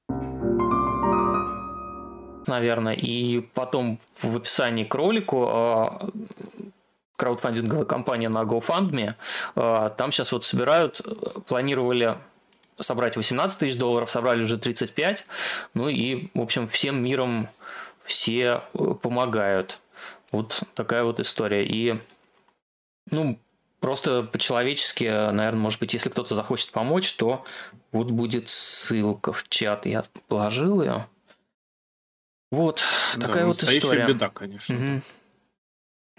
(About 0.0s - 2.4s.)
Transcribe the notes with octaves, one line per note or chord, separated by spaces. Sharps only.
C2
A#2 G3
C6
C2 D6
C6
A#2 G3 A#5
D#6
D6
D#6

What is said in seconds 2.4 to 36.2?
наверное, и потом в описании к ролику а, краудфандинговая компания на GoFundMe. А, там сейчас вот собирают, планировали собрать 18 тысяч долларов, собрали уже 35. Ну и, в общем, всем миром все э, помогают. Вот такая вот история. И, ну, просто по-человечески, наверное, может быть, если кто-то захочет помочь, то вот будет ссылка в чат. Я положил ее. Вот, такая да, вот история. беда, конечно. Угу.